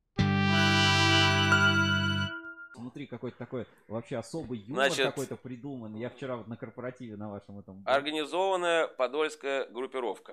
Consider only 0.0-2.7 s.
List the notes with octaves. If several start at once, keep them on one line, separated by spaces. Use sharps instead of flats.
G2 D3 G3 G4
E4 F#6
F6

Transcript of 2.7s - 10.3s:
внутри какой-то такой вообще особый юмор Значит- какой-то придуман. Я вчера вот на корпоративе на вашем этом. Организованная подольская группировка.